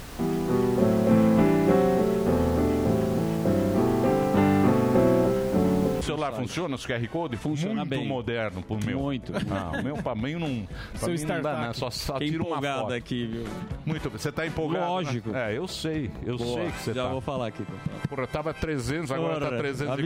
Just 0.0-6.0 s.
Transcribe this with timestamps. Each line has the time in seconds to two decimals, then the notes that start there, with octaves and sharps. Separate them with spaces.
0.19 E3 G3 B3
0.48 B2 G3 B3 F#4
0.78 A2 F#3 A3 C4
1.07 A2 E3 A3 C4
1.37 E3 G3 D4
1.67 C3 F#3 C4 F#4
1.97 C3 F#3 A3
2.26 E2 B2 A3 C4
2.56 B2 A3 D4 G4
2.85 A2 E3 G3 C4 F#4
3.15 A2 E3 A3
3.45 G2 F#3 C4 E4
3.74 B2 A3 E4 G4
4.04 D3 G3 C4 G4
4.34 G2 D3 G3 D4 G4
4.63 B2 A3 C4
4.93 B2 F#3 C4 E4
5.23 C3 G3 C4
5.52 F#2 D3 F#3 A3 D4
5.82 D3 G3 C4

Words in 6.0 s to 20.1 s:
celular funciona, os QR Code? Funciona muito bem. moderno pro meu. Muito. Ah, o meu pra mim não, pra Seu mim não dá, né? Só, só tira uma foto. aqui, viu? Muito bem. Você tá empolgado? Lógico. né? É, eu sei. Eu Boa. sei que você Já tá. vou falar aqui. Porra, tava 300, agora tá Porra, 340.